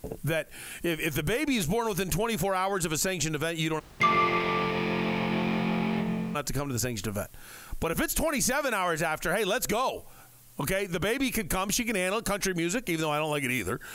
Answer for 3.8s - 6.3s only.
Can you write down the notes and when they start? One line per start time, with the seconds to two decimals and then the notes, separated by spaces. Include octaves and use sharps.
4.01 F3 A3 D6 C7